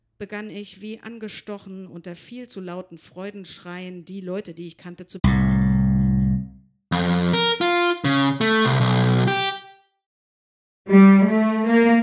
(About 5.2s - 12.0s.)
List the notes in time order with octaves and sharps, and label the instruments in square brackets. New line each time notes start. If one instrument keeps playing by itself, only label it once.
[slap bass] C2 A2
[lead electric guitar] F2
A#4
F4
C#3
A3
C2
B1
G4
[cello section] G3
A3
A#3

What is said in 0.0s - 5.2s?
begann ich wie angestochen unter viel zu lauten Freudenschreien die Leute, die ich kannte, zu